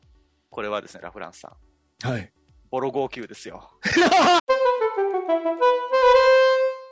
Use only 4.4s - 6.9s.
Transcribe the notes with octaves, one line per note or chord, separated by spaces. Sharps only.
C5
B4
A4
G4
F#4
E4
E4
B4
C5
B4
C5